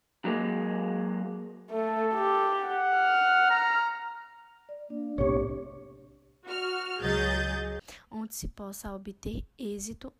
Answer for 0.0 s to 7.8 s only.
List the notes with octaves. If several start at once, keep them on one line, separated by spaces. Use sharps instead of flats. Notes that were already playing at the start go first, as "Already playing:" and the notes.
F#3 G#3 A#3
A3 A4
G4
F#5
F6
A#5
D5
A#3 D4
B1 A2 C3 G4 C#5
F#4 F6
C#2 F#3 G#4 D#5 G6 A6